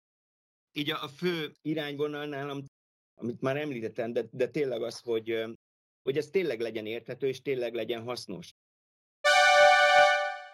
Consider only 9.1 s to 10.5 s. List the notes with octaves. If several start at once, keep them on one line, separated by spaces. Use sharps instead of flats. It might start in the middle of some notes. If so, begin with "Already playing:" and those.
D5 F#5 G5